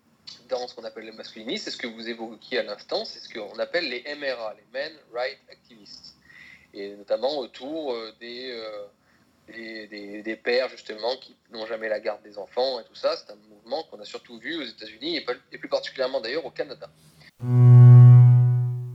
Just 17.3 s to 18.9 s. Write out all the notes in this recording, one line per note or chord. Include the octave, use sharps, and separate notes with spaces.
B2